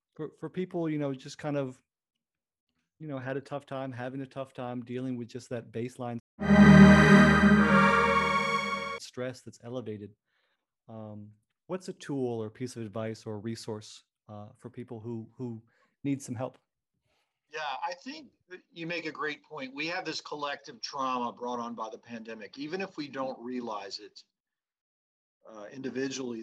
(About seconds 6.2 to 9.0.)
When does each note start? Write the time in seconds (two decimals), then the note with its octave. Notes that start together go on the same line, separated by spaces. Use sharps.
6.38 D#2 G3 G#3 D#5 G6 B6
7.53 A#4 C#5 D6 F6
7.90 C#6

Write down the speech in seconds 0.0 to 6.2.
for, for people, you know, just kind of you know, had a tough time, having a tough time dealing with just that baseline